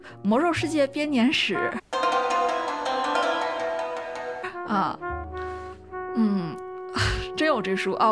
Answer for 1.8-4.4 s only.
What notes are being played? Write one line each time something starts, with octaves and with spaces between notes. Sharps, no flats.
B3 C5
F4
B3 G4
B3 F4
B2 E4
B3 D4
B2 C4
B3 D4
F4
B3 E4
B2
B2
B3
B2
B2